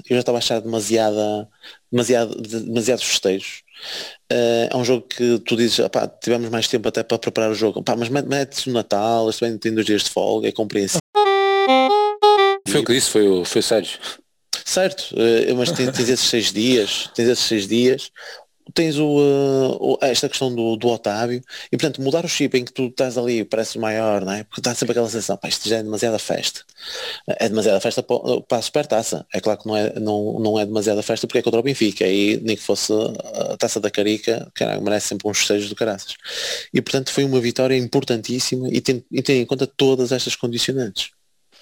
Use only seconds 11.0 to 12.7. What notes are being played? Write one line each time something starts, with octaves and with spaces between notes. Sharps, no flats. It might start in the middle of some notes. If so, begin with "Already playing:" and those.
G#4
G4
C4
G#4
G#4
G4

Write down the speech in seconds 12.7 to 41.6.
Não foi o que disse, foi o, foi o Sérgio. Certo, uh, mas tens, tens, esses seis dias, tens esses seis dias, tens o, uh, esta questão do, do Otávio e portanto mudar o chip em que tu estás ali parece maior, não é? Porque está sempre aquela sensação, pá, isto já é demasiada festa. É demasiada festa para a supertaça. É claro que não é, não, não é demasiada festa porque é contra o Benfica. E nem que fosse a taça da Carica, que merece sempre uns festejos do caraças. E portanto foi uma vitória importantíssima e tem, e tem em conta todas estas condicionantes.